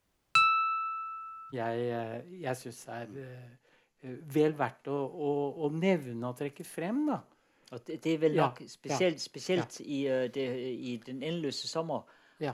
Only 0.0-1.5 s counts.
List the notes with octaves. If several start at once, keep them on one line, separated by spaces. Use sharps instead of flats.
E6